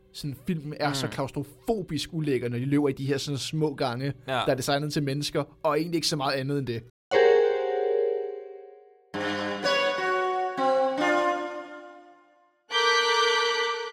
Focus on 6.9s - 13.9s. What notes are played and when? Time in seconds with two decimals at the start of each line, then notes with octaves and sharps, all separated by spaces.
7.11 G4 G#4 A#4 C5 C#5 F#5
9.14 G2
9.63 B3 B4 C#5
9.98 F#4
10.57 C4
10.97 D4 F4
12.71 A4 A#4 D6 F#6 G6 B6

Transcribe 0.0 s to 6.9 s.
sådan filmen er mm. så klaustrofobisk ulækker, når de løber i de her sådan små gange. Ja. der er designet til mennesker, og egentlig ikke så meget andet end det.